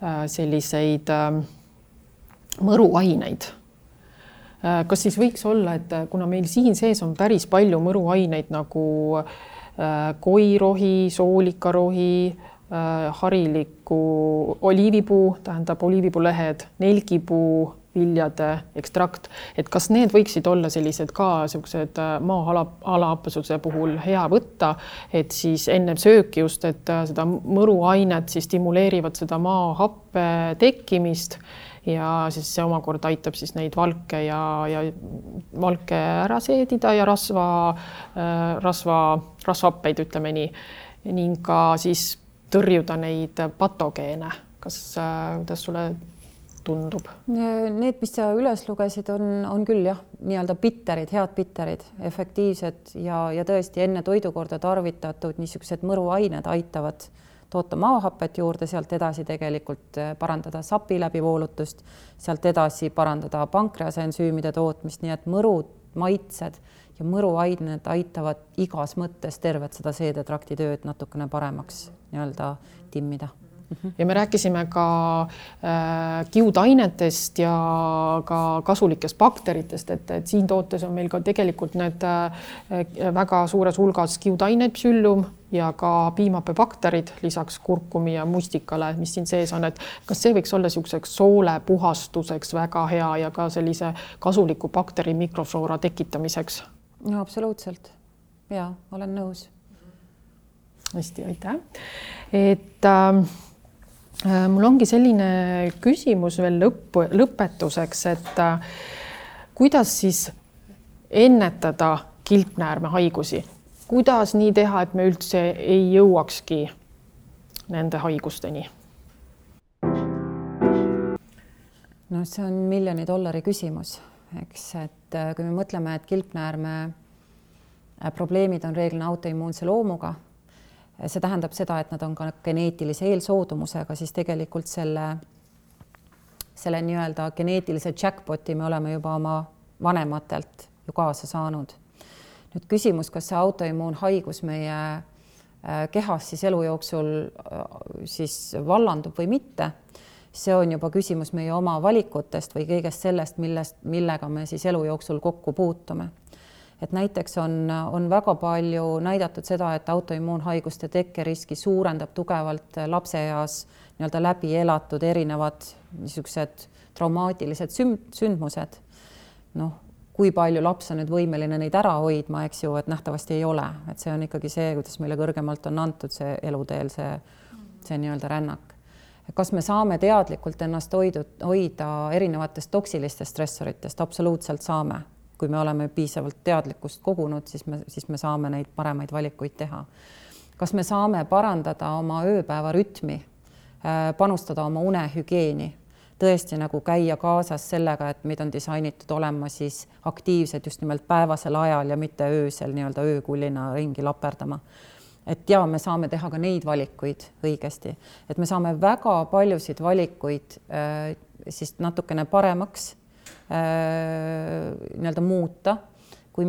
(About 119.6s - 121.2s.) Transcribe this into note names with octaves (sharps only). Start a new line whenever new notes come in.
E2 C3 G3 C4 E4
C2 B2 G3 B3 E4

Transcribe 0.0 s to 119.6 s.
selliseid ähm, mõruaineid. Äh, kas siis võiks olla, et äh, kuna meil siin sees on päris palju mõruaineid nagu koirohi, soolikarohi, hariliku oliivipuu, tähendab oliivipuulehed, nelgipuu viljade ekstrakt, et kas need võiksid olla sellised ka niisugused äh, maa-ala, alahapesuse puhul hea võtta, et siis enne sööki just, et äh, seda mõruainet siis stimuleerivad seda maahappe tekkimist ja siis see omakorda aitab siis neid valke ja, ja valke ära seedida ja rasva, äh, rasva, rasvhappeid, ütleme nii, ning ka siis tõrjuda neid patogeene. kas, kuidas sulle tundub? Need, mis sa üles lugesid, on, on küll jah, nii-öelda bitterid, head bitterid, efektiivsed ja, ja tõesti enne toidukorda tarvitatud niisugused mõruained aitavad toota maahapet juurde, sealt edasi tegelikult eh, parandada sapi läbivoolutust, sealt edasi parandada pankrease ensüümide tootmist, nii et mõrud maitsed ja mõruained aitavad igas mõttes tervet seda seedetrakti tööd natukene paremaks nii-öelda timmida ja me rääkisime ka äh, kiudainetest ja ka kasulikest bakteritest, et, et siin tootes on meil ka tegelikult need äh, väga suures hulgas kiudained, psüllum ja ka piimhappebakterid lisaks kurkumi ja mustikale, mis siin sees on, et kas see võiks olla niisuguseks soole puhastuseks väga hea ja ka sellise kasuliku bakteri mikrofloora tekitamiseks? no absoluutselt ja olen nõus. hästi, aitäh. et äh, mul ongi selline küsimus veel lõppu, lõpetuseks, et äh, kuidas siis ennetada kilpnäärmehaigusi, kuidas nii teha, et me üldse ei jõuakski nende haigusteni?